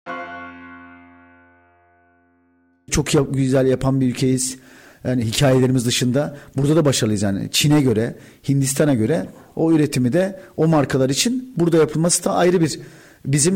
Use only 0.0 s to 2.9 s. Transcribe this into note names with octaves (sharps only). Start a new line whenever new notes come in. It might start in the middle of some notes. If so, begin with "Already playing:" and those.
F2 C5 F5 C#6 F#6